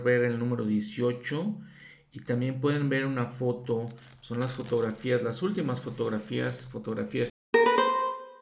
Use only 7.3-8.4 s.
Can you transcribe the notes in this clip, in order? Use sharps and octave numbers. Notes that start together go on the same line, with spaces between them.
A#4
B4
C5